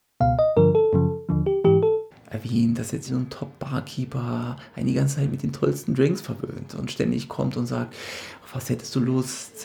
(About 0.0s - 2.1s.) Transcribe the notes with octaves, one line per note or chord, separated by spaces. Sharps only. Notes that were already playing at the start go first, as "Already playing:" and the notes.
C#2 B2 F5
D#5
G2 D3 F3 A#4
A4
F#2 C#3 F3
D#2 D3 F3
G4
G#2 E3 G4
A4